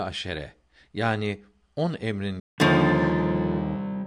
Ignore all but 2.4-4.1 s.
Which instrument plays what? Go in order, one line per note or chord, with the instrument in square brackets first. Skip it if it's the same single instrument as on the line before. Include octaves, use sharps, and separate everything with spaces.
[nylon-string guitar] D#2 [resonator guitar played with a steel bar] D3 F3 [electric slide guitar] G3 C5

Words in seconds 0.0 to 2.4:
aşere yani on emrin